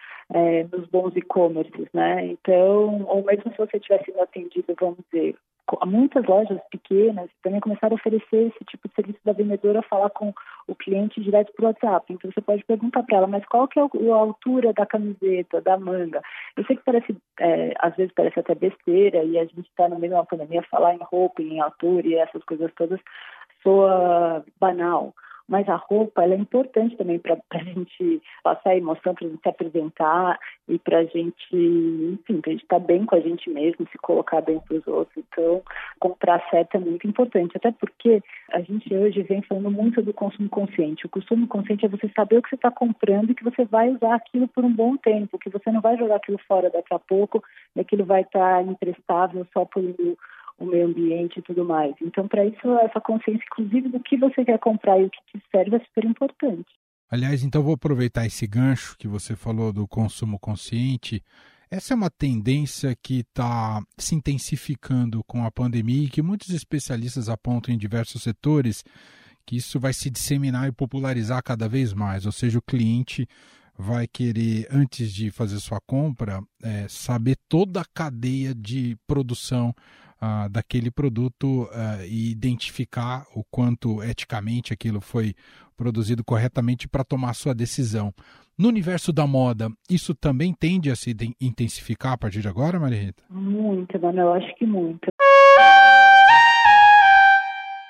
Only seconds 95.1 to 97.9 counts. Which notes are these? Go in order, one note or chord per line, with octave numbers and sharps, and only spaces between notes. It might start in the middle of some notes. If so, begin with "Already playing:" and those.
C#5
G5
A#5
G#5
G5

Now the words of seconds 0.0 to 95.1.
é, nos bons e-commerces, né? Então, ou mesmo se você estiver sendo atendido, vamos dizer, muitas lojas pequenas também começaram a oferecer esse tipo de serviço da vendedora falar com o cliente direto por WhatsApp. Então você pode perguntar para ela, mas qual que é a altura da camiseta, da manga? Eu sei que parece, é, às vezes parece até besteira e a gente está no meio de uma pandemia falar em roupa, em altura e essas coisas todas soa banal mas a roupa ela é importante também para a gente passar a emoção, para a gente se apresentar e para a gente, enfim, para a gente estar tá bem com a gente mesmo, se colocar bem para os outros. Então, comprar certo é muito importante, até porque a gente hoje vem falando muito do consumo consciente. O consumo consciente é você saber o que você está comprando e que você vai usar aquilo por um bom tempo, que você não vai jogar aquilo fora daqui a pouco e aquilo vai estar tá imprestável só por o meio ambiente e tudo mais. Então, para isso, essa consciência, inclusive, do que você quer comprar e o que te serve é super importante. Aliás, então vou aproveitar esse gancho que você falou do consumo consciente. Essa é uma tendência que está se intensificando com a pandemia e que muitos especialistas apontam em diversos setores que isso vai se disseminar e popularizar cada vez mais, ou seja, o cliente vai querer, antes de fazer sua compra, é, saber toda a cadeia de produção uh, daquele produto e identificar o quanto eticamente aquilo foi produzido corretamente para tomar sua decisão. No universo da moda, isso também tende a se intensificar a partir de agora, Maria Rita? Muito, Manuel, eu acho que muito.